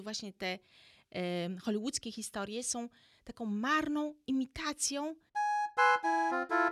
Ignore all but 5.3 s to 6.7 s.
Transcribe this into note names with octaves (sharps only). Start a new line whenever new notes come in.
G#5
B4 G#5 C6 E6
E4 G#5
C4 F4
E4 F4 A4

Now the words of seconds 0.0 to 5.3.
właśnie te y, hollywoodzkie historie są taką marną imitacją